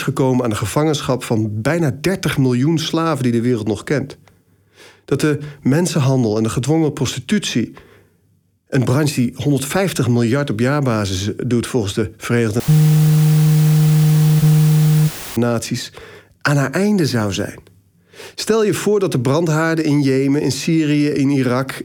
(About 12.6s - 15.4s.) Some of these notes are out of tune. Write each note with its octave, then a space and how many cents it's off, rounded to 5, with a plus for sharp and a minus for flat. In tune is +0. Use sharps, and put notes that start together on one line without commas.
D#3 -20
D#3 -20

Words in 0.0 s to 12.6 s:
gekomen aan de gevangenschap van bijna 30 miljoen slaven die de wereld nog kent. Dat de mensenhandel en de gedwongen prostitutie, een branche die 150 miljard op jaarbasis doet volgens de Verenigde